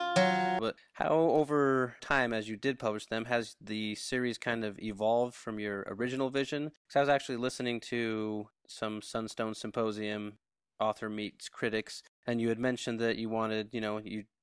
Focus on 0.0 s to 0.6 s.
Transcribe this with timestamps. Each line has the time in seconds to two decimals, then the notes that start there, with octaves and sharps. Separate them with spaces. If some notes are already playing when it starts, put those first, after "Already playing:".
Already playing: F4
0.16 F#3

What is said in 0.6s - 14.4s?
But how, over time, as you did publish them, has the series kind of evolved from your original vision? Because I was actually listening to some Sunstone Symposium author meets critics, and you had mentioned that you wanted, you know, you